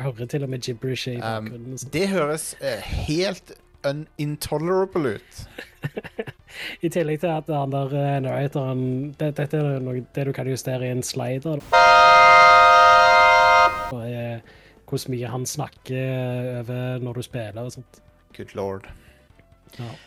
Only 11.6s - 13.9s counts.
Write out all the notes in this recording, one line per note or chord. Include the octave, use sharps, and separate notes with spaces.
C5 D#5 F5 A#5 C6 D#6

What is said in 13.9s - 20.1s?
da, er hvor mye han snakker over når du spiller og sånt. Good lord. Ja.